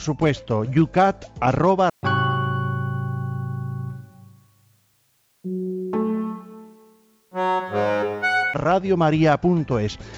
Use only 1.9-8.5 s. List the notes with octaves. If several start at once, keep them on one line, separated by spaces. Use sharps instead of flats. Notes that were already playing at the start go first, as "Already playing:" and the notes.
G#2 C3 F#3 G5 C#6 F#6
F#3
A3
F#3
G#2
F#5